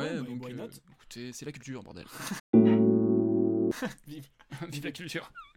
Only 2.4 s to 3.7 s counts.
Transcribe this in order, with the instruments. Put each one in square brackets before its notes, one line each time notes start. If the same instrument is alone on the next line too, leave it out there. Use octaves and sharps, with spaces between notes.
[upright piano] A2 [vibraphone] G3 A#3 C#4 F#4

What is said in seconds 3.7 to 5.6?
Vive. vive la culture